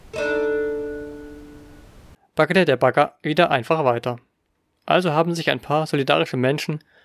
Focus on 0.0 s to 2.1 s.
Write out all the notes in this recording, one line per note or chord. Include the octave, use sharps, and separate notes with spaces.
D4 D#4 A4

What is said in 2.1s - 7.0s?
baggerte der Bagger wieder einfach weiter. Also haben sich ein paar solidarische Menschen